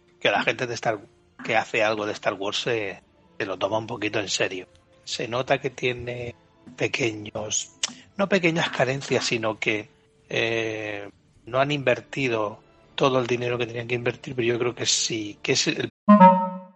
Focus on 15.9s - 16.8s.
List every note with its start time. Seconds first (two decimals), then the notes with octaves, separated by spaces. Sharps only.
16.09 G#3
16.20 F#3